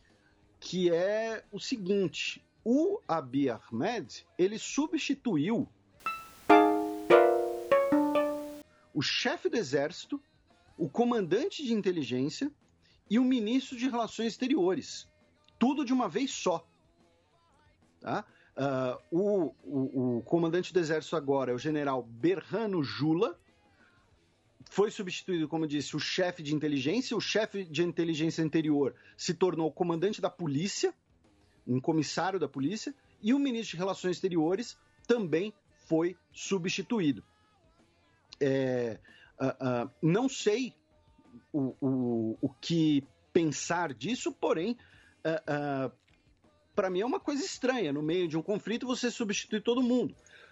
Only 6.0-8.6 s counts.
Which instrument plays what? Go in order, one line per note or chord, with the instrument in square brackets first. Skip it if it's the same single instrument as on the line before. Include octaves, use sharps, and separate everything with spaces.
[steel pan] E6
D#4 G#4 F5 A5 D6
F4 A#4 B4 D5 E5 F5
C#5
D4
D5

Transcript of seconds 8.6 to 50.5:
o chefe do exército, o comandante de inteligência e o ministro de relações exteriores, tudo de uma vez só. Tá? Uh, o, o, o comandante do exército agora é o general Berrano Jula, foi substituído, como disse, o chefe de inteligência. O chefe de inteligência anterior se tornou comandante da polícia, um comissário da polícia, e o ministro de Relações Exteriores também foi substituído. É, uh, uh, não sei o, o, o que pensar disso, porém, uh, para mim é uma coisa estranha. No meio de um conflito, você substitui todo mundo.